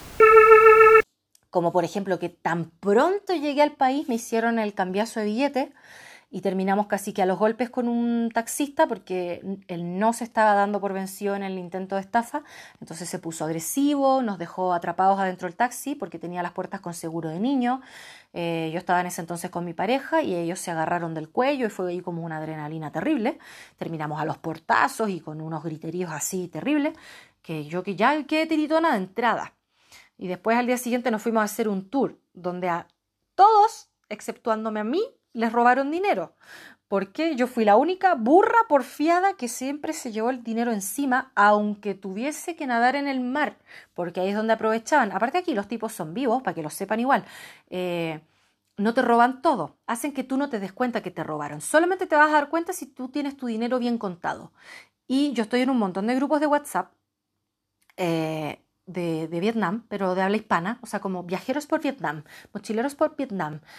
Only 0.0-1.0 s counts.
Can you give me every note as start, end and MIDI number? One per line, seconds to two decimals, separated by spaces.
0.20 1.00 69